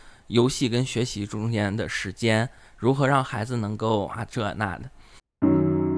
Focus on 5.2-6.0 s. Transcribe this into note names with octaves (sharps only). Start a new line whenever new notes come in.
F#2 D#3 F#3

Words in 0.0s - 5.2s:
游戏跟学习中间的时间，如何让孩子能够啊这那的。